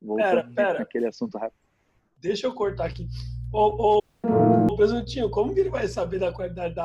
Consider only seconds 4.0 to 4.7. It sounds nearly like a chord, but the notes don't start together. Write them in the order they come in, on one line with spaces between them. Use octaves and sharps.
A#3 A3 A#2 F3 D#3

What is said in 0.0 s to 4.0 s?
Voltando pera, pera. naquele assunto rápido. Deixa eu cortar aqui. Ô,